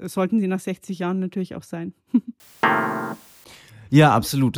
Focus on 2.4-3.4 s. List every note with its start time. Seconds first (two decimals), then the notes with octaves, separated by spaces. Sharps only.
2.63 A2 C3 D#3 F3 A3 A#3